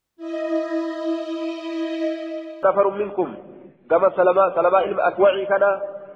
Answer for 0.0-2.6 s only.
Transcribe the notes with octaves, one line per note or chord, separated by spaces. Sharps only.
E4 D#5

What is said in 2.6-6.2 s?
نفر منكم كما سلمى سلمى إلم أكوعي كان